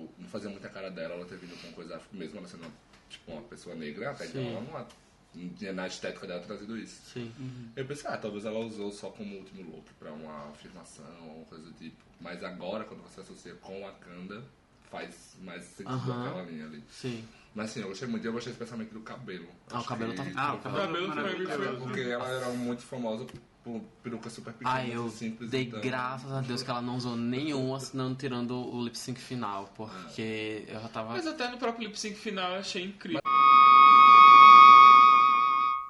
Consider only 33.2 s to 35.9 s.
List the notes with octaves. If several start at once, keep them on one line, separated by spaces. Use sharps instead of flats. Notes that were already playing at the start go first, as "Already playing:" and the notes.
C#6 D#6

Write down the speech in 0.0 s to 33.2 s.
Não fazia muita cara dela ela ter vindo com coisa afro, mesmo ela sendo tipo uma pessoa negra, até então ela não, é- não tinha na estética dela trazido isso. Sim. Eu pensei, ah, talvez ela usou só como último look pra uma afirmação ou coisa do tipo. Mas agora, quando você associa com Wakanda, faz mais sentido Aham. aquela linha ali. Sim. Mas sim, eu gostei muito, eu gostei especialmente do cabelo. Ah, o Acho cabelo que- tá Ah, o O cabelo também maravilhoso. foi- É, porque ela era muito famosa por perucas super pequenas Ai, eu e simples. dei então- graças a Deus que ela não usou nenhum assinando tirando o lip sync final, porque eu já tava. Mas até no próprio lip sync final eu achei incrível.